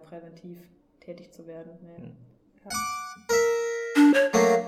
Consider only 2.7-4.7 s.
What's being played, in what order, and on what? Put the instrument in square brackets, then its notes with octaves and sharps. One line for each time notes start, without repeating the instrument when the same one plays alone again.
[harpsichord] F#5 D6
A#4 E5
[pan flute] D4
C#5
[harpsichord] F#3 A3 A#3 [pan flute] F5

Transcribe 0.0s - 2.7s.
präventiv tätig zu werden. Nee. Mhm.